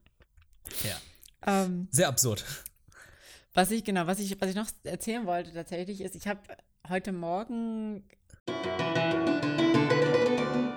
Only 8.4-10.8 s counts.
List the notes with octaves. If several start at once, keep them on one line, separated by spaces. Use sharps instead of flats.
F#2 E4
F#2
E3
E3
F#2
D4
D3 D4
E2 E4
D3 A4
D3 B4
E2 D5
B4
B3 A4
D2 D5
B3